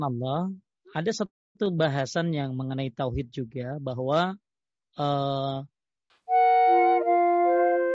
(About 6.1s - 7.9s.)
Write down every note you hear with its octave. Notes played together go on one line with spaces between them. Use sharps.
A#4 F#5
F4
D#5
F4 F5
C5